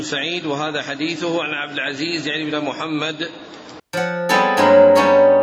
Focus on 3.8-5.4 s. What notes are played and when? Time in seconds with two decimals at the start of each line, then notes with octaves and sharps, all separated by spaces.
3.93 F3 F#5
4.29 G3 B3 C4 E4 G#4 A4
4.57 G2 F#3 G#3 A#3 E4 F4
4.95 G3 B3 C#4 D#4 C#5 B5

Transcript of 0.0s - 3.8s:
سعيد وهذا حديثه عن عبد العزيز يعني بن محمد